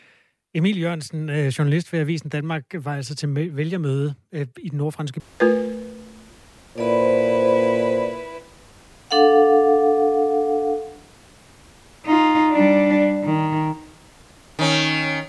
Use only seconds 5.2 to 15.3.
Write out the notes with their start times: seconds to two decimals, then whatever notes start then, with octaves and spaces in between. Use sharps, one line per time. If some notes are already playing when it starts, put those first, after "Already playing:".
5.40 A3 F4 A#4 B4
6.78 A#2 E4 B4 C5 D5 B5
9.11 D4 A4 F5 F#5
12.06 D#4 F4
12.52 G3 D4
13.24 D#3
14.59 D#3 C#4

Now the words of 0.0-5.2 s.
Emil Jørgensen, øh, journalist ved Avisen Danmark, var altså til vælgermøde øh, i den nordfranske